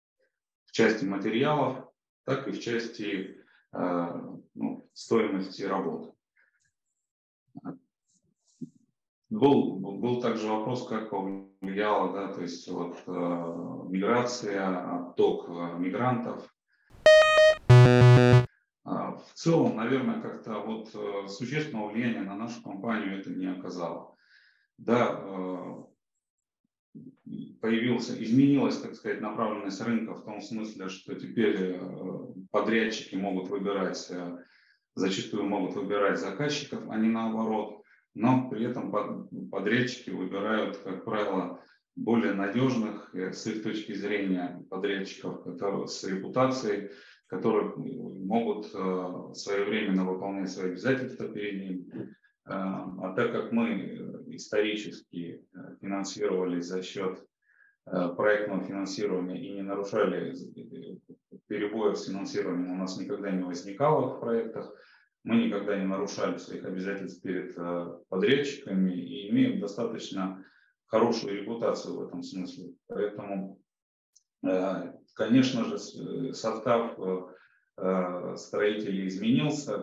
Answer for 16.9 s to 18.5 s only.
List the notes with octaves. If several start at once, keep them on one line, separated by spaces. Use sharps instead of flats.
D#5
B2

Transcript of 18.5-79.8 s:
Э, в целом, наверное, как-то вот э, существенного влияния на нашу компанию это не оказало. Да, э, появился, изменилась, так сказать, направленность рынка в том смысле, что теперь э, подрядчики могут выбирать, э, зачастую могут выбирать заказчиков, а не наоборот но при этом подрядчики выбирают, как правило, более надежных э, с их точки зрения подрядчиков, которые с репутацией, которые могут э, своевременно выполнять свои обязательства перед ним. Э, а так как мы исторически финансировались за счет проектного финансирования и не нарушали перебоев с финансированием, у нас никогда не возникало в проектах, мы никогда не нарушали своих обязательств перед э, подрядчиками и имеем достаточно хорошую репутацию в этом смысле. Поэтому, э, конечно же, э, состав строителей изменился.